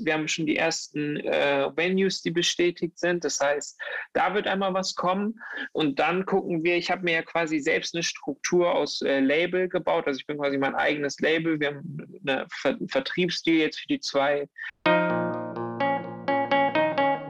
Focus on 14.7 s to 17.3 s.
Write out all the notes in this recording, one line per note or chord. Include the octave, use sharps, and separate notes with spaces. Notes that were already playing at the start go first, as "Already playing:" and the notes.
F3 D#4
A#2
F3
A#2
F3 C#4
A#2
A#2 C#4
A#1 C#4
D#3 D#4
D#3 C#4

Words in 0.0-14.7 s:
Wir haben schon die ersten äh, Venues, die bestätigt sind. Das heißt, da wird einmal was kommen. Und dann gucken wir, ich habe mir ja quasi selbst eine Struktur aus äh, Label gebaut. Also ich bin quasi mein eigenes Label. Wir haben eine Ver Vertriebsstil jetzt für die zwei,